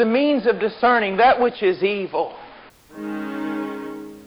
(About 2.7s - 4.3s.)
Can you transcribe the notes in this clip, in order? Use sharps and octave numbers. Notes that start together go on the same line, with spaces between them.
D#3 G#3 C#4